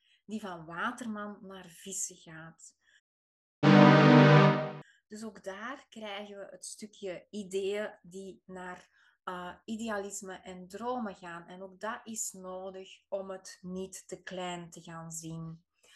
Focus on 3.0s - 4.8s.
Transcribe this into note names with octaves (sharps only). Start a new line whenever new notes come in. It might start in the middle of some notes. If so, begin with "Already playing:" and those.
D3 D#3 G3 B3 D#4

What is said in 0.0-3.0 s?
die van waterman naar vissen gaat.